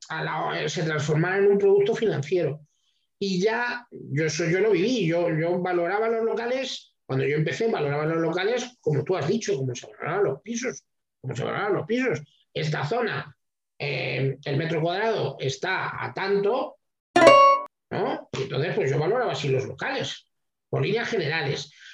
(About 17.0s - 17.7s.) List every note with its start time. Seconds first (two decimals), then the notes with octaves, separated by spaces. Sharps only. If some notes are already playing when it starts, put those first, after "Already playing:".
17.16 F4
17.21 E4
17.27 C#5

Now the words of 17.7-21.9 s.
¿no? entonces, pues yo valoraba así los locales, por líneas generales.